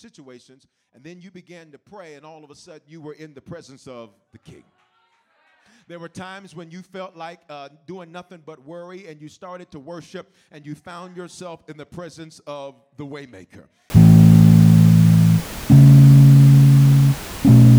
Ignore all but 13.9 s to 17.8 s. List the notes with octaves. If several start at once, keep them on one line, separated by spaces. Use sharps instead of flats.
A2 E3 A3
C#3 A3 C#4
B2 A3 C#4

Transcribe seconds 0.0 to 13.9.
situations, and then you began to pray, and all of a sudden you were in the presence of the King. There were times when you felt like uh, doing nothing but worry, and you started to worship, and you found yourself in the presence of the Waymaker.